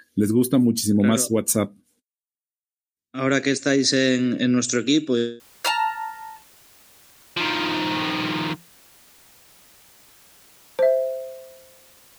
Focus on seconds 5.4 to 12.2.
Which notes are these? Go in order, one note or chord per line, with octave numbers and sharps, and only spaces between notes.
A5 A#5 F6
D#3 F3
C5 E5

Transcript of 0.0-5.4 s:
Les gusta muchísimo más WhatsApp. Ahora que estáis en, nuestro equipo